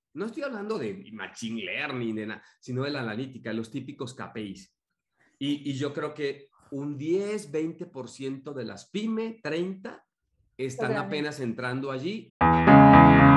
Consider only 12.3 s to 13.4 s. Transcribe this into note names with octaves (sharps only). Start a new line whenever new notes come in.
E2
C#3 G#3
E2
C#3